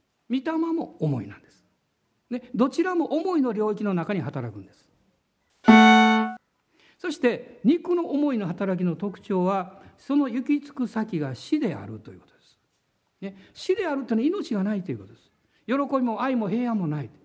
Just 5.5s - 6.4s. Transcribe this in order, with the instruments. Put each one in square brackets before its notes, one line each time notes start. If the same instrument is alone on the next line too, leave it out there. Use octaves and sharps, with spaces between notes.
[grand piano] A3 [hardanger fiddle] F#5